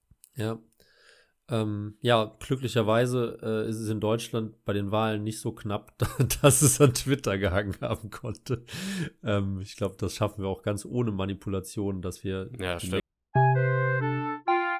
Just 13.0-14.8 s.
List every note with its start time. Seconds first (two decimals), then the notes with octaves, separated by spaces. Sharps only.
13.35 C3 G#5
13.56 B4 C5
14.01 D4 A4
14.48 F4 G5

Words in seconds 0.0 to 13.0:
Ja, ähm, ja, glücklicherweise äh, ist es in Deutschland bei den Wahlen nicht so knapp, dass es an Twitter gehangen haben konnte. Ähm, ich glaube, das schaffen wir auch ganz ohne Manipulation, dass wir ja, die stimmt,